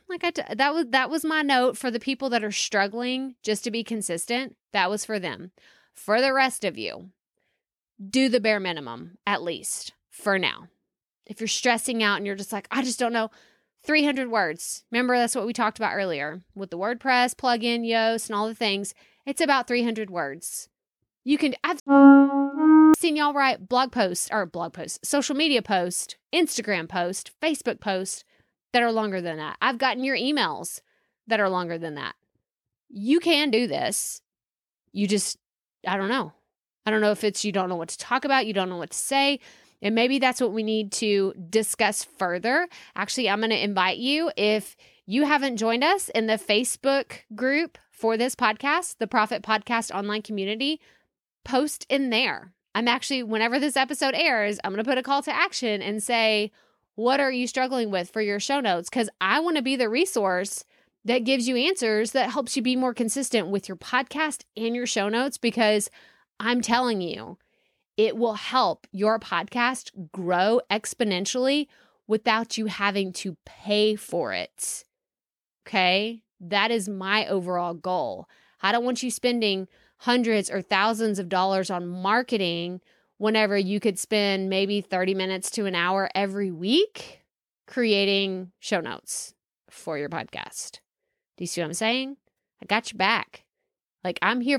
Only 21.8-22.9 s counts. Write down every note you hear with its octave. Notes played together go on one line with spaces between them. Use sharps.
C#4
D#4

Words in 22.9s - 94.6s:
seen y'all write blog posts or blog posts, social media post, Instagram post, Facebook post that are longer than that. I've gotten your emails that are longer than that. You can do this. You just, I don't know. I don't know if it's you don't know what to talk about, you don't know what to say. And maybe that's what we need to discuss further. Actually, I'm going to invite you if you haven't joined us in the Facebook group for this podcast, the Profit Podcast online community, post in there. I'm actually, whenever this episode airs, I'm going to put a call to action and say, what are you struggling with for your show notes? Because I want to be the resource that gives you answers that helps you be more consistent with your podcast and your show notes because I'm telling you, it will help your podcast grow exponentially without you having to pay for it. Okay. That is my overall goal. I don't want you spending hundreds or thousands of dollars on marketing whenever you could spend maybe 30 minutes to an hour every week creating show notes for your podcast. Do you see what I'm saying? I got your back. Like, I'm here